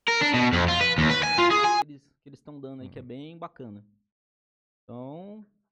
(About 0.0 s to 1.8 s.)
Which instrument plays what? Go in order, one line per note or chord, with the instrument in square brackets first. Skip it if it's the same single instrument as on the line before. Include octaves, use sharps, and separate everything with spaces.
[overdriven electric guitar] A#4
D4
B2
F2
F4
B4
D#2
B4
G#5
F4
G#4
G#5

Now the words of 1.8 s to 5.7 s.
eles que eles estão dando aí, que é Uhum. bem bacana. Então,